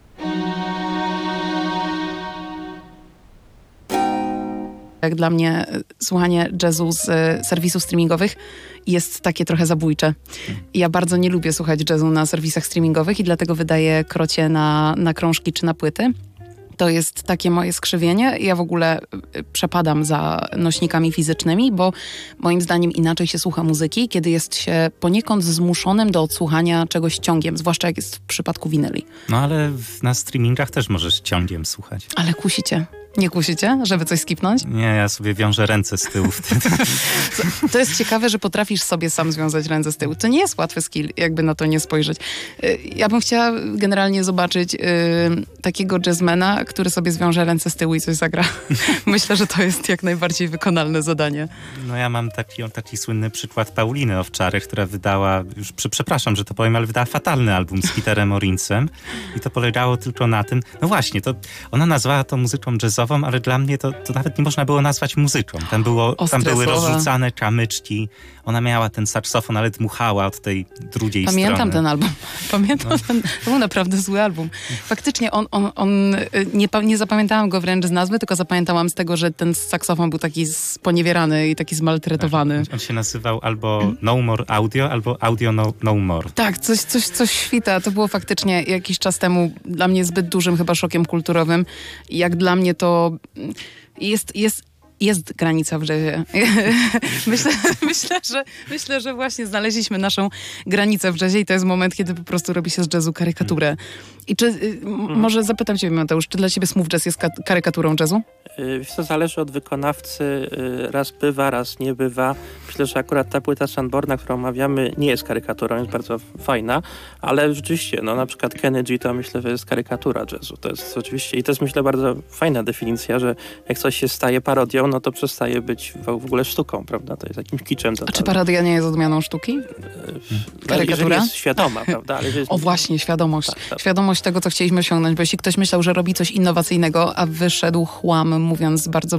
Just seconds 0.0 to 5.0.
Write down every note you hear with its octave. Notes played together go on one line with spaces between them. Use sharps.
F3 F#3 D#4 F#4
G#2 B2 F3 D#4 G5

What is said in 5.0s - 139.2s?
jak dla mnie słuchanie jazzu z serwisów streamingowych jest takie trochę zabójcze. Ja bardzo nie lubię słuchać jazzu na serwisach streamingowych i dlatego wydaję krocie na, na krążki czy na płyty. To jest takie moje skrzywienie. Ja w ogóle y, przepadam za nośnikami fizycznymi, bo moim zdaniem inaczej się słucha muzyki, kiedy jest się poniekąd zmuszonym do odsłuchania czegoś ciągiem, zwłaszcza jak jest w przypadku winyli. No ale na streamingach też możesz ciągiem słuchać. Ale kusicie. Nie kusicie, żeby coś skipnąć? Nie, ja sobie wiążę ręce z tyłu wtedy. To jest ciekawe, że potrafisz sobie sam związać ręce z tyłu. To nie jest łatwy skill, jakby na to nie spojrzeć. Y, ja bym chciała generalnie zobaczyć yy, takiego jazzmana, który sobie zwiąże ręce z tyłu i coś zagra. Myślę, że to jest jak najbardziej wykonalne zadanie. No ja mam taki, taki słynny przykład Pauliny Owczary, która wydała, już przepraszam, że to powiem, ale wydała fatalny album z Peterem Orincem i to polegało tylko na tym, no właśnie, to ona nazwała to muzyką jazzową jazzową, ale dla mnie to, to nawet nie można było nazwać muzyką. Tam, było, tam były rozrzucane kamyczki, ona miała ten saksofon, ale dmuchała od tej drugiej Pamiętam strony. ten album. Pamiętam no. ten, to był naprawdę zły album. Faktycznie on, on, on y, nie, nie zapamiętałam go wręcz z nazwy, tylko zapamiętałam z tego, że ten saksofon był taki sponiewierany i taki zmaltretowany. On się nazywał albo No More Audio, albo Audio No, no More. Tak, coś, coś, coś świta. To było faktycznie jakiś czas temu dla mnie zbyt dużym chyba szokiem kulturowym. Jak dla mnie to jest, jest, jest granica w jazzie. myślę, myślę, że, myślę, że właśnie znaleźliśmy naszą granicę w jazzie i to jest moment, kiedy po prostu robi się z jazzu karykaturę. I czy, y, mhm. może zapytam cię, Mateusz, czy dla ciebie smooth jazz jest karykaturą jazzu? Y, to zależy od wykonawcy. Y, raz bywa, raz nie bywa. Myślę, że akurat ta płyta Sanborna, którą omawiamy, nie jest karykaturą, jest bardzo fajna, ale rzeczywiście, no na przykład Kennedy to myślę, że jest karykatura jazzu. To jest oczywiście, i to jest myślę bardzo fajna definicja, że jak coś się staje parodią, no to przestaje być w ogóle sztuką, prawda? To jest jakimś kiczem. A czy parodia nie jest odmianą sztuki? No, Karykatura? jest świadoma, prawda? Ale jest... O właśnie, świadomość. Tak, tak. Świadomość tego, co chcieliśmy osiągnąć, bo jeśli ktoś myślał, że robi coś innowacyjnego, a wyszedł chłam, mówiąc bardzo